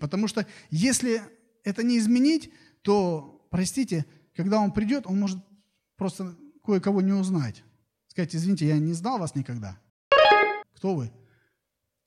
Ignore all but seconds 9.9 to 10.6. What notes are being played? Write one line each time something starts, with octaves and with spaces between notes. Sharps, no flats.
C#5
D#5
G#5
G#4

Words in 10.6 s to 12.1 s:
Кто вы?